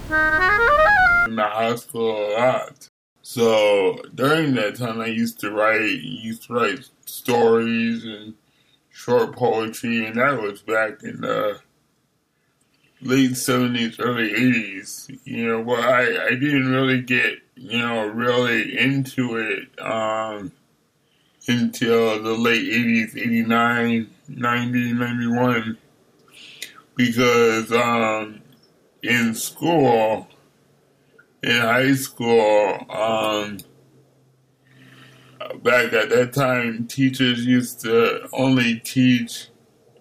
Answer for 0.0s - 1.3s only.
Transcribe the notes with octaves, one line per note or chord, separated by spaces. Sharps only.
D#4
D#4
F#4
G#4
A#4
D5
D#5
G#5
F#5
F5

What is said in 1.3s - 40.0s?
in the hospital a lot. So during that time, I used to write, used to write stories and short poetry, and that was back in the late seventies, early eighties. You know, well, I I didn't really get you know really into it um, until the late eighties, 89, 90, 91, because um, in school in high school, um, back at that time, teachers used to only teach